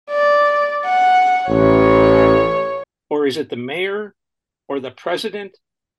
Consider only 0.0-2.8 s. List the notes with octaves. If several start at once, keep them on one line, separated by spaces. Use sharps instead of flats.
D5
F#5
A1 C#5